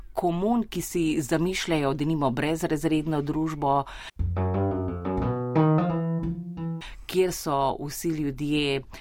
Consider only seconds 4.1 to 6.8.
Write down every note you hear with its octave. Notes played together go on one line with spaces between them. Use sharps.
F2
F#2
G2
F#2
F2
F#2
A#2
B2
D#3
F3
E3
F3
E3